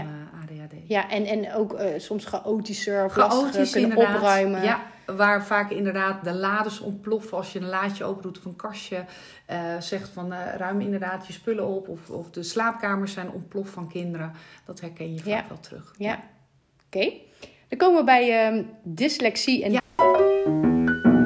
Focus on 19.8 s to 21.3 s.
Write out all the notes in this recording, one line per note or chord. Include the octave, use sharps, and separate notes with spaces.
F#4 C#5 E5 B5
G4 D#5
D#3
E2
F#6
B1 E2 A#2